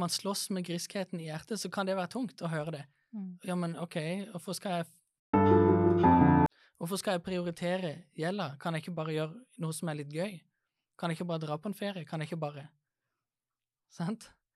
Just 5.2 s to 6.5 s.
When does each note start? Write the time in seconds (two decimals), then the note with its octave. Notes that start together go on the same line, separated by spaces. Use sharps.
5.33 G2 A4
5.51 F3
5.69 F3
5.86 F3
6.04 F2
6.21 D3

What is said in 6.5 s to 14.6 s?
hvorfor skal jeg prioritere gjelda? Kan jeg ikke bare gjøre noe som er litt gøy? Kan jeg ikke bare dra på en ferie? Kan jeg ikke bare Sant?